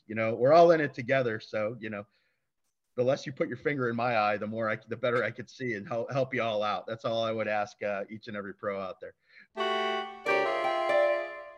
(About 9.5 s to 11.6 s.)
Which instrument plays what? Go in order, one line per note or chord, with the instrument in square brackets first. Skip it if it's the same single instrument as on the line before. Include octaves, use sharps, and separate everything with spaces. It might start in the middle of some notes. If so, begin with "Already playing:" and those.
[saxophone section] A3 F#4 G4
[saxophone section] D2 G4 D5 [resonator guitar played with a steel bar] A#4 C#5
[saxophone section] F4 G#4 E5
[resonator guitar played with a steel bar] G5
D5